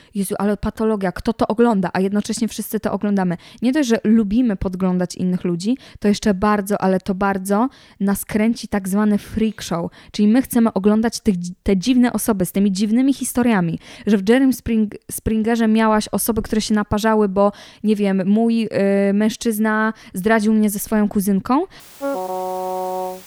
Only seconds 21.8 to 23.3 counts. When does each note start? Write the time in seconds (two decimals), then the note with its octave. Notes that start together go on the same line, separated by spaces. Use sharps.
22.02 C#4
22.15 F#3
22.29 F#3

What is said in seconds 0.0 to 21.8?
Jezu, ale patologia, kto to ogląda, a jednocześnie wszyscy to oglądamy. Nie dość, że lubimy podglądać innych ludzi, to jeszcze bardzo, ale to bardzo nas kręci tak zwany freak show, czyli my chcemy oglądać tych, te dziwne osoby z tymi dziwnymi historiami, że w Jerrym Spring, Springerze miałaś osoby, które się naparzały, bo nie wiem, mój y, mężczyzna zdradził mnie ze swoją kuzynką,